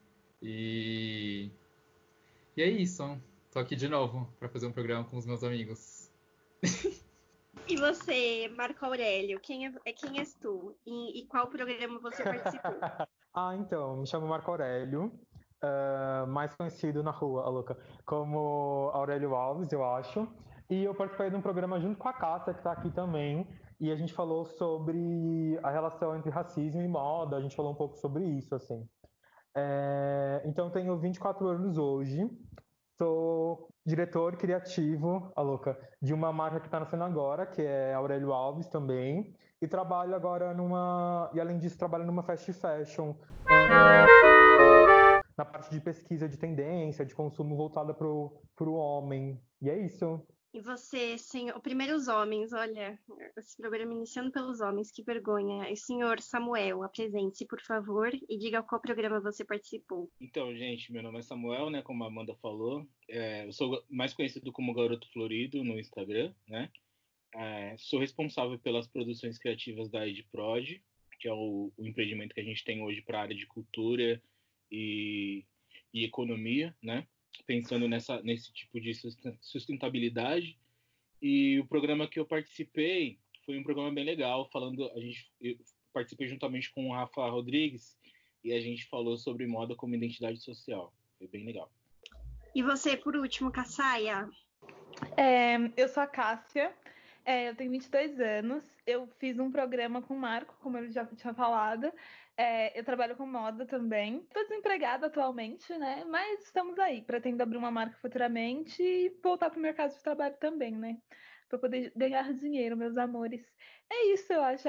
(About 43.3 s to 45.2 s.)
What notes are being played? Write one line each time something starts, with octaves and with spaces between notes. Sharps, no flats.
D#3 C5
G#2 E3 G#3 A#3
A#4 C5
D#4 F#4 A4 B4 D#5
C#3 F4 A4 D#5
G4 A4 D5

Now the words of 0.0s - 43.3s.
E. E é isso. Tô aqui de novo para fazer um programa com os meus amigos. E você, Marco Aurélio, quem é, quem és tu? E, e qual programa você participou? Ah, então, me chamo Marco Aurélio, uh, mais conhecido na rua, a louca, como Aurélio Alves, eu acho. E eu participei de um programa junto com a Cássia, que está aqui também, e a gente falou sobre a relação entre racismo e moda, a gente falou um pouco sobre isso, assim. É, então, tenho 24 anos hoje, sou diretor criativo, a louca, de uma marca que está nascendo agora, que é Aurélio Alves também, e trabalho agora numa, e além disso trabalho numa fast fashion,